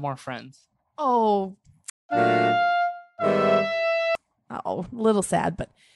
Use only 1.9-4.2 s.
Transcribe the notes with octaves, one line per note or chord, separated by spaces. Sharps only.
A#2 F#3 A3 D4 F5
G#2 D#3 G3 B3 E5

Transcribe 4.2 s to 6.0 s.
oh, a little sad, but